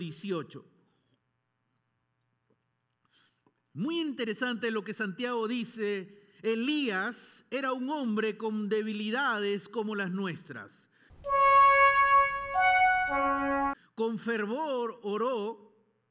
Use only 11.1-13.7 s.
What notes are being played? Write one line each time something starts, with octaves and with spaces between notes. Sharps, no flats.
C#5
F#5
C#4